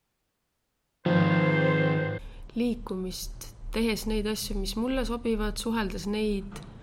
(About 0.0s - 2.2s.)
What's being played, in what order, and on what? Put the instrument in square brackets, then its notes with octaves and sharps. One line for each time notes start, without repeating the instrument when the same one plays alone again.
[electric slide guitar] G#2 D#3 [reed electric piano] F3 [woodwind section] C4 B4 C5